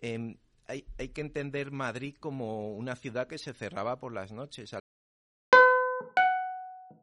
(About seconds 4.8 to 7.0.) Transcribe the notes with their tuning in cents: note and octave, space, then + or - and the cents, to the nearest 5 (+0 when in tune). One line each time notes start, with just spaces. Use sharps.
B4 +40
F#5 +5